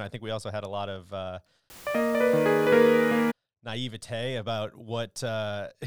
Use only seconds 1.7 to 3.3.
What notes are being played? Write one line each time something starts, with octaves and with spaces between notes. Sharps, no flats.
D5
A#3 D#5
D5
B4
D#3
G#4
B4
A#3 A#4
A#3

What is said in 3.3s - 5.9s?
naivete about what uh,